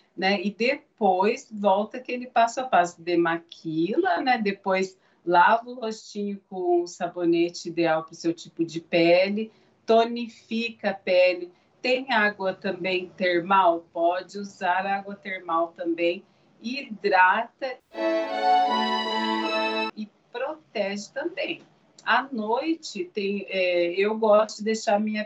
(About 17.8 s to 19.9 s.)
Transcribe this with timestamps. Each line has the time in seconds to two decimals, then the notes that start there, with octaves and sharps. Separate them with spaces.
17.94 A3 C#4 E4 E5
18.32 C#4 A4 F#5
18.69 A3 F#4 A4 B5
19.07 A3 E4 A4
19.44 A3 E4 A4 E6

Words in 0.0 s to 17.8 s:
né? E depois volta aquele passo a passo, demaquila, né? Depois lava o rostinho com sabonete ideal para o seu tipo de pele, tonifica a pele. Tem água também termal? Pode usar água termal também. Hidrata